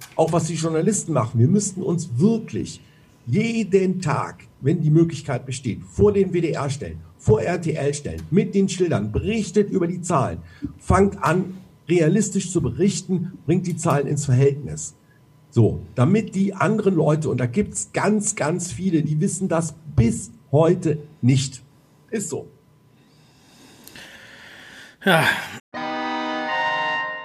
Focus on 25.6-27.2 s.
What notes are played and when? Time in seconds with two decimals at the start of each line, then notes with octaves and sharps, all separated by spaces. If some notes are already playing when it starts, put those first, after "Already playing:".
25.75 B3 D#4 G4 D#5 G5 B5
26.48 C4 C5 F#5 A5 A#5 C6